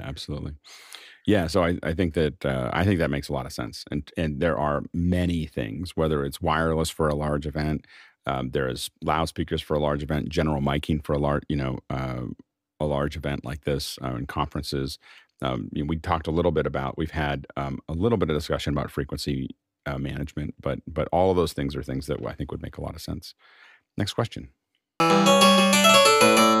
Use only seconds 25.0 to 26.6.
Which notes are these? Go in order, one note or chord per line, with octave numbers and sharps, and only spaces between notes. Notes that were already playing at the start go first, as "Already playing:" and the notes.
Already playing: E3 D5
G2
C#4
G3 C#5
G3
D4 D5
E5
D4 C#5
D4 A4
A2 B4
A2 D5